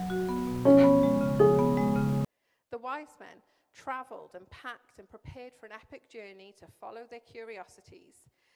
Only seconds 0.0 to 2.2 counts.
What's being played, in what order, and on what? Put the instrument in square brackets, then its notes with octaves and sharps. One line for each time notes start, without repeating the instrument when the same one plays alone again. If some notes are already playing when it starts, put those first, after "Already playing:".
Already playing: [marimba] F#3
F#4
B3
B2
[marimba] F3 [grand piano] C#4
[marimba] B3
G#3
C#3
[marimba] F3 [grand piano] G#4
[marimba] B3
G#3
C#3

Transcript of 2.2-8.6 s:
The wise men traveled and packed and prepared for an epic journey to follow their curiosities.